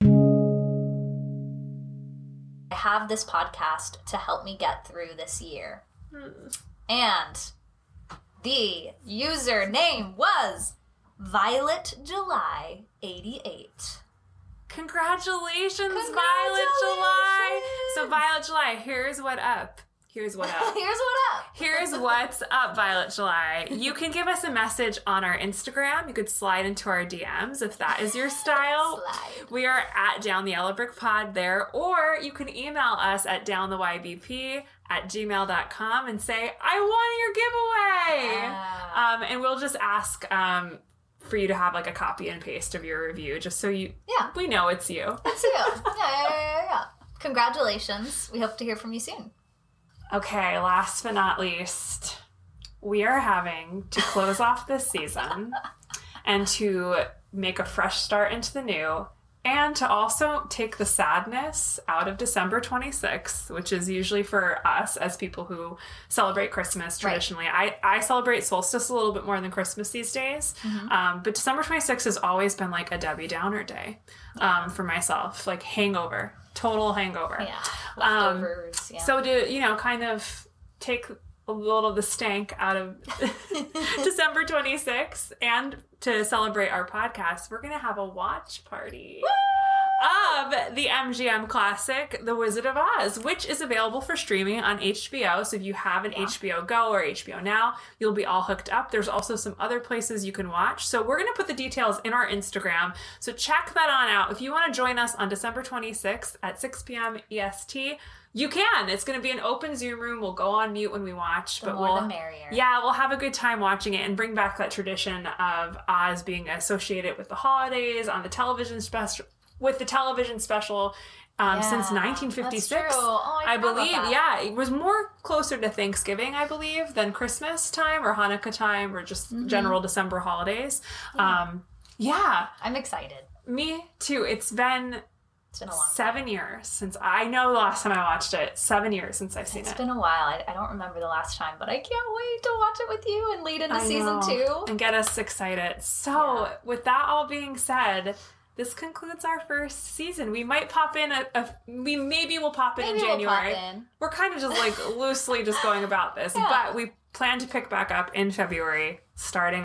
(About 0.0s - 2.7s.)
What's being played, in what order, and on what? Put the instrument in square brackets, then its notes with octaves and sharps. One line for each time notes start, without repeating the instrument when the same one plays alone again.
[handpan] C#3 G#3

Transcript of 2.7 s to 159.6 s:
have this podcast to help me get through this year. Hmm. And the username was Violet July 88. Congratulations, Violet July. So, Violet July, here's what up. Here's what up. Here's what up. Here's what's up, Violet July. You can give us a message on our Instagram. You could slide into our DMs if that is your style. Slide. We are at Down the Yellow Brick Pod there, or you can email us at downtheyybp at gmail.com and say, I want your giveaway. Yeah. Um, and we'll just ask um, for you to have like a copy and paste of your review just so you Yeah. we know it's you. That's you. Yeah, yeah, yeah, yeah, yeah. Congratulations. We hope to hear from you soon. Okay, last but not least, we are having to close off this season and to make a fresh start into the new and to also take the sadness out of December 26th, which is usually for us as people who celebrate Christmas traditionally. I, I celebrate solstice a little bit more than Christmas these days. Um, but December 26th has always been like a Debbie Downer day um, for myself, like hangover, total hangover. Yeah. Um, yeah. So to you know, kind of take a little of the stank out of December 26th, and to celebrate our podcast, we're gonna have a watch party of the MGM classic, The Wizard of Oz, which is available for streaming on HBO. So if you have an HBO Go or HBO Now, you'll be all hooked up. There's also some other places you can watch. So we're going to put the details in our Instagram. So check that on out. If you want to join us on December 26th at 6 p.m. EST, you can. It's going to be an open Zoom room. We'll go on mute when we watch, but more we'll the merrier. yeah, we'll have a good time watching it and bring back that tradition of Oz being associated with the holidays on the television special with the television special um, since 1956. that's true. Oh, I about believe, yeah, it was more closer to Thanksgiving, I believe, than Christmas time or Hanukkah time or just Mm-hmm. general December holidays. Um, yeah, I'm excited. me too. It's been It's been seven years since I know the last time I watched it. Seven years since I've seen It's it. It's been a while. I, I don't remember the last time, but I can't wait to watch it with you and lead into I season know. two. and get us excited. So, Yeah. with that all being said, this concludes our first season. We might pop in a, a we maybe will pop in Maybe in we'll January. in. We're kind of just like loosely just going about this, Yeah. but we plan to pick back up in February, starting